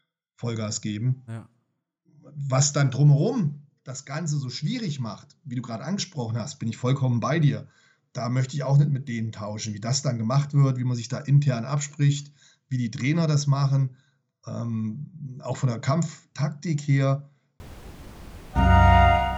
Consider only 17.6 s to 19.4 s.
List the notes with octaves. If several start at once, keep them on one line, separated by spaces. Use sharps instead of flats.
C2 F#2 D#5 F5 F#5 A#5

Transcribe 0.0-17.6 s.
Vollgas geben. ja. Was dann drumherum das Ganze so schwierig macht, wie du gerade angesprochen hast, bin ich vollkommen bei dir. Da möchte ich auch nicht mit denen tauschen, wie das dann gemacht wird, wie man sich da intern abspricht, wie die Trainer das machen. Ähm, auch von der Kampftaktik her,